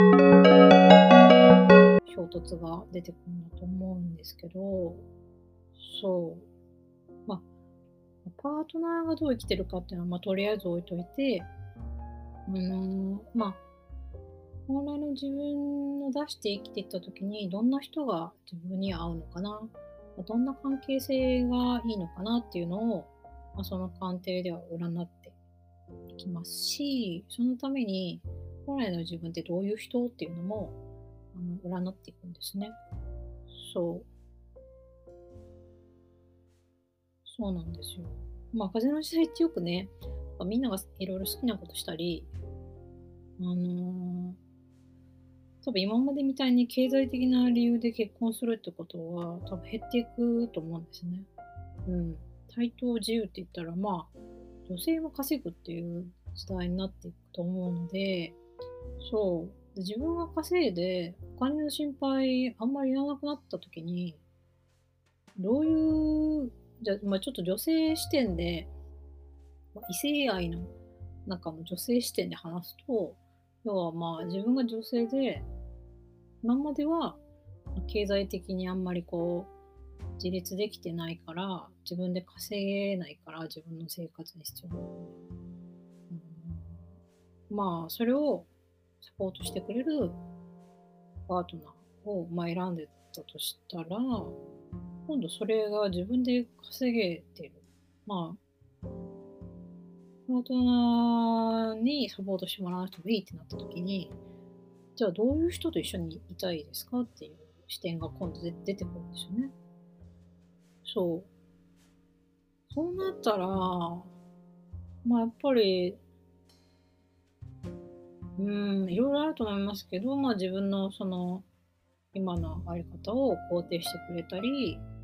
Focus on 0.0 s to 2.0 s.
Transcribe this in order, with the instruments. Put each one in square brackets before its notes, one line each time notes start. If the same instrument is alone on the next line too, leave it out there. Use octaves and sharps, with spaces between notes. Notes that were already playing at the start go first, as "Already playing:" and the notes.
Already playing: [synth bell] F#3 G#4
C#4
G#4 C#5
F#3
B4 D#5
C#4
F#3 C#5 F#5
F#3 D#5 G#5
B3 C#5 F#5
B3 B4 D#5
F#3
F#3 G#4 C#5